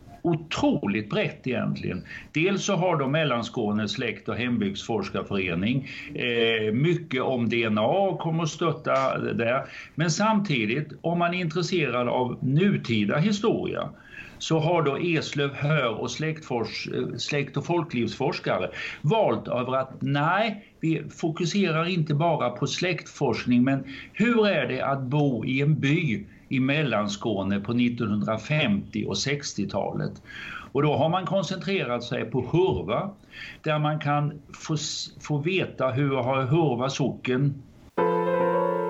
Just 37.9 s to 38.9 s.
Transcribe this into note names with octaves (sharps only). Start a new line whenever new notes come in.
F3 A4 B4
C5
B4
F3 A#4 C5
B4 C#5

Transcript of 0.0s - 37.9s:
otroligt brett egentligen. Dels så har då Mellanskånes släkt och hembygdsforskarförening eh, mycket om DNA och kommer att stötta det där. Men samtidigt om man är intresserad av nutida historia så har då Eslöv Hör och släktfors, eh, släkt och folklivsforskare valt över att nej, vi fokuserar inte bara på släktforskning men hur är det att bo i en by i Mellanskåne på 1950 och 60-talet. Och då har man koncentrerat sig på Hurva där man kan få, få veta hur har Hurva socken